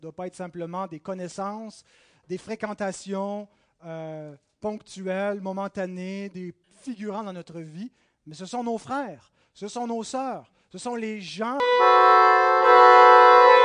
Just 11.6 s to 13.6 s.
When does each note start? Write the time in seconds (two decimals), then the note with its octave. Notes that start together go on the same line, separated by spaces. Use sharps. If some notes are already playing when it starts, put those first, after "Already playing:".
Already playing: B4
11.78 F#4 A4 C5
12.63 F#4 A4 B4 C5
13.47 A4 C5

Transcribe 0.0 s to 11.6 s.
doit pas être simplement des connaissances, des fréquentations ponctuelles, momentanées, des figurants dans notre vie, mais ce sont nos frères, ce sont nos sœurs, ce sont les gens